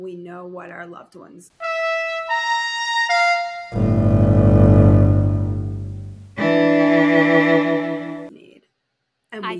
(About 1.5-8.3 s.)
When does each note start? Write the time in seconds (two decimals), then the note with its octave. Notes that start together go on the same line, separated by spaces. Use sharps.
1.62 E5
2.30 A#5
3.09 F5
3.73 G1 A2
6.38 E3 D4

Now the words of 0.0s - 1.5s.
we know what our loved ones